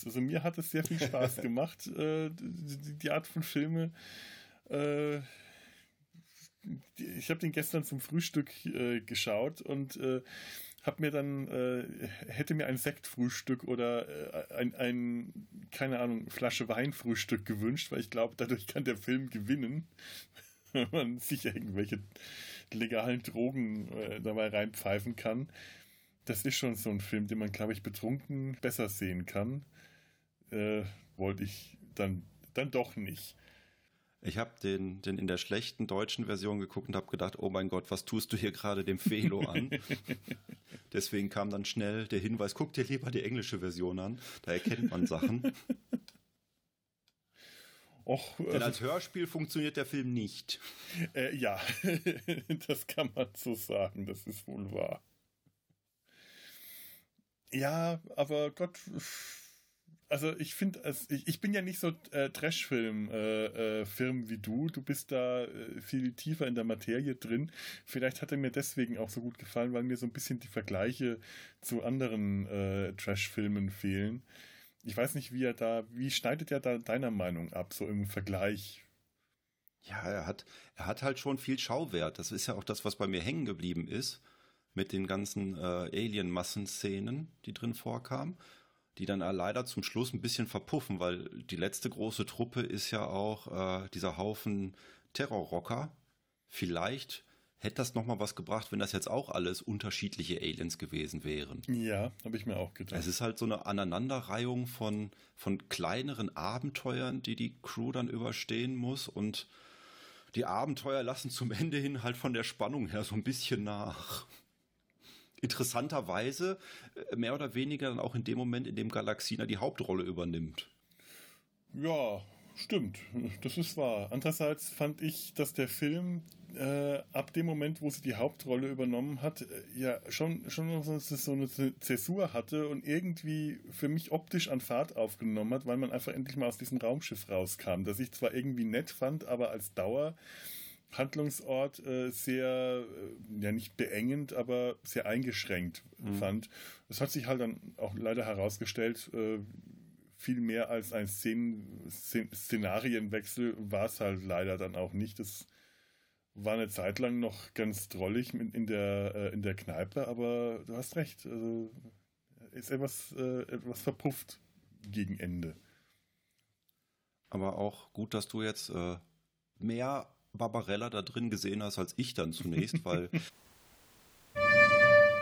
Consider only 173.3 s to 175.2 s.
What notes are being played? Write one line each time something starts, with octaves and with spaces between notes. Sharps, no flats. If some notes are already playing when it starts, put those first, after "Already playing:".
D5